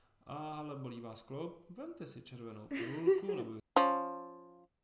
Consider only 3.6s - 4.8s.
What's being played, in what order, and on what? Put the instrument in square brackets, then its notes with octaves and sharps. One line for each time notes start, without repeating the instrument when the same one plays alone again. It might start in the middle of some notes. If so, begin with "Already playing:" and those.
[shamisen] F3 C#4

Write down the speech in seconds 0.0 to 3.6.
ale bolí vás klop, vemte si červenou pilulku, nebo